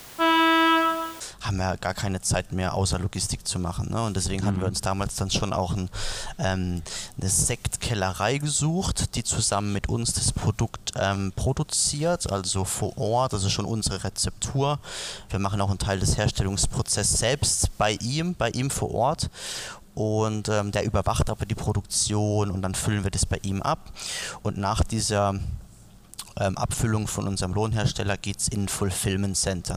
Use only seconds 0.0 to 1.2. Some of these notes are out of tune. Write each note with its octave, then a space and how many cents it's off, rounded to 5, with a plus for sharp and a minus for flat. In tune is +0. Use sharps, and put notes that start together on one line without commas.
E4 -15